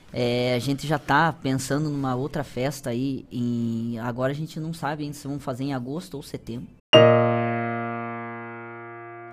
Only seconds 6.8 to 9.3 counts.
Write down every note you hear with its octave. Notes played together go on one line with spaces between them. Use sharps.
A#2 D#5 F7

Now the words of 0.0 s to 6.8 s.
é, a gente já tá pensando numa outra festa aí. Em, agora a gente não sabe ainda se vamos fazer em agosto ou setembro.